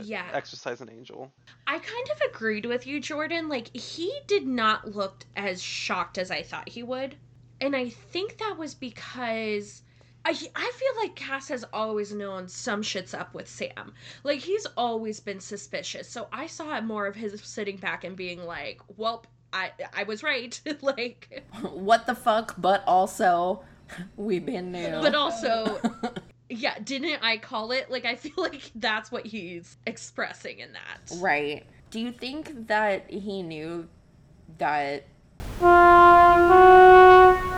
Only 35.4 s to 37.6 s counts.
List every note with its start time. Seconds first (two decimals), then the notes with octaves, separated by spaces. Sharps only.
35.63 F4
36.51 F#4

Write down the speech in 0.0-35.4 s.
Yeah. Exercise an angel. I kind of agreed with you, Jordan. Like, he did not look as shocked as I thought he would. And I think that was because I, I feel like Cass has always known some shit's up with Sam. Like, he's always been suspicious. So I saw it more of his sitting back and being like, well, I, I was right. like, what the fuck, but also we've been new. but also, yeah, didn't I call it? Like, I feel like that's what he's expressing in that. Right. Do you think that he knew that